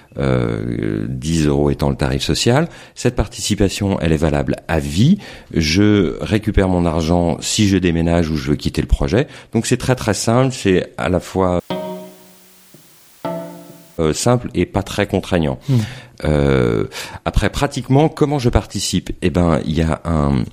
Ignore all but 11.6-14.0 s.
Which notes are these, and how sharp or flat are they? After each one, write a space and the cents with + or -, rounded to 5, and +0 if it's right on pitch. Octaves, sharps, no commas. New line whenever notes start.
F#3 +0 D#4 +0
F3 -15 D4 +0 E5 +0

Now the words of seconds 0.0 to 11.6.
euh, 10 euros étant le tarif social. Cette participation, elle est valable à vie. Je récupère mon argent si je déménage ou je veux quitter le projet. Donc c'est très très simple, c'est à la fois